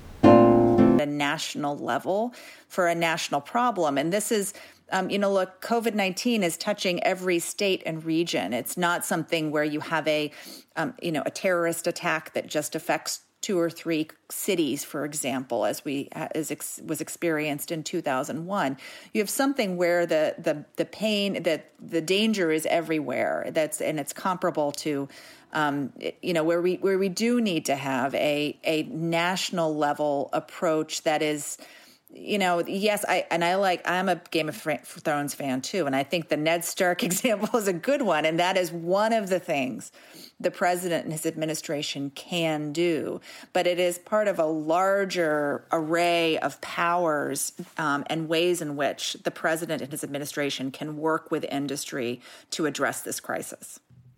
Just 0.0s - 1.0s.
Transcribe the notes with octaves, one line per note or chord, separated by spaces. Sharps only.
A#2 A3 C4 D4 F4
C3 E3 A3 C4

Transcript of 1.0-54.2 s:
a national level for a national problem. And this is um, you know, look, COVID 19 is touching every state and region. It's not something where you have a, um, you know, a terrorist attack that just affects two or three cities, for example, as we as ex, was experienced in 2001. You have something where the the the pain that the danger is everywhere. That's and it's comparable to. Um, you know where we where we do need to have a a national level approach that is you know, yes, I and I like I'm a Game of Thrones fan too, and I think the Ned Stark example is a good one, and that is one of the things the president and his administration can do, but it is part of a larger array of powers um, and ways in which the president and his administration can work with industry to address this crisis.